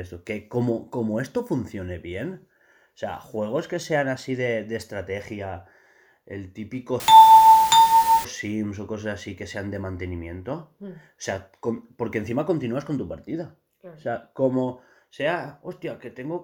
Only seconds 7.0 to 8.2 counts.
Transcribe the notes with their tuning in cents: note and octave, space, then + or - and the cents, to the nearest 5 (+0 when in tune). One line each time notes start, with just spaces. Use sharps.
A5 +15
A5 +45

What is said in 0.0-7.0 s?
esto. Que como, como esto funcione bien. O sea, juegos que sean así de, de estrategia. El típico